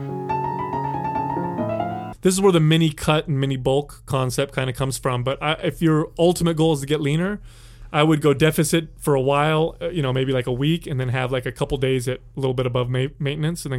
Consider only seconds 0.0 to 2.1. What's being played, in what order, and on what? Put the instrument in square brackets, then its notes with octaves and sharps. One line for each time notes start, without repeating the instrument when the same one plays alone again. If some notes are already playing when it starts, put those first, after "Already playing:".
Already playing: [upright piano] C#3 G#5
F#3
C#3 A5
A#5
F#3
B5
C#3 A#5
A5
F3 G#5
A5
C#3 A5
A#5
F3
A5
A2 D#5
E5
F3 F5
F#5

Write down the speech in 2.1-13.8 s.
This is where the mini cut and mini bulk concept kind of comes from. But I, if your ultimate goal is to get leaner, I would go deficit for a while, uh, you know, maybe like a week, and then have like a couple days at a little bit above ma- maintenance, and then